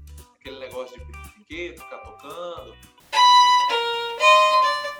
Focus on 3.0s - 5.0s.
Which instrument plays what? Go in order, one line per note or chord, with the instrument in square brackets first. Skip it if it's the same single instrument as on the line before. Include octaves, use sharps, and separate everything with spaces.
[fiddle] B5
A#4
D#5 C6
D5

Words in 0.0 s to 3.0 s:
Aquele negócio de brinquedo, ficar tocando,